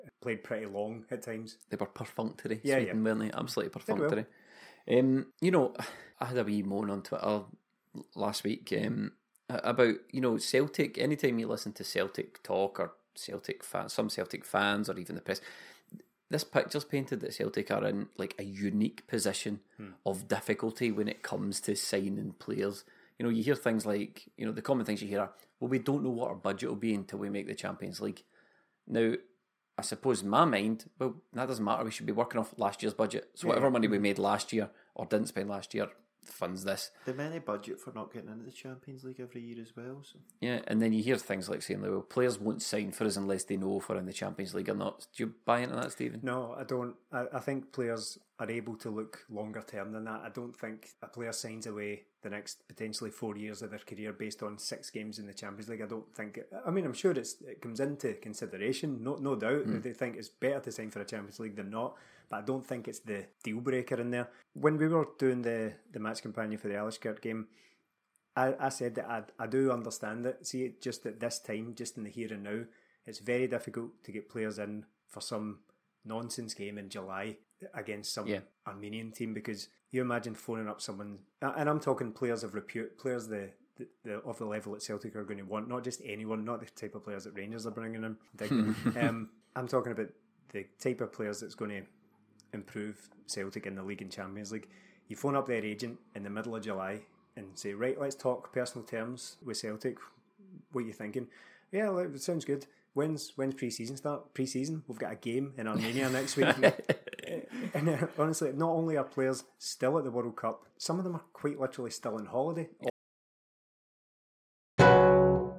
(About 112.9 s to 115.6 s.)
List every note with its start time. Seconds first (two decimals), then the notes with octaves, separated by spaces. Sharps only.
114.79 C#2 F#3 F#4 B4